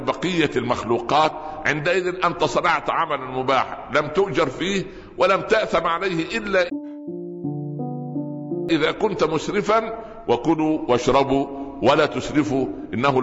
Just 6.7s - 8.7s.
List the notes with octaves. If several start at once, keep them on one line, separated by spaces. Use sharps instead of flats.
D4
F3
D3
B3
D4
F3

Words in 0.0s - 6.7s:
بقية المخلوقات عندئذ أنت صنعت عملا مباحا. لم تؤجر فيه ولم تأثم عليه إلا